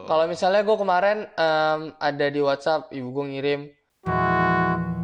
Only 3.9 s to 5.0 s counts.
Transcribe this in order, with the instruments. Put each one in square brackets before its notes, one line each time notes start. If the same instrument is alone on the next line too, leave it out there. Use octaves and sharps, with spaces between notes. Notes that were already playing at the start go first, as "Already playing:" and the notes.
[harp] E2 A#2 F3 [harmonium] G#3 E4 [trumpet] F#4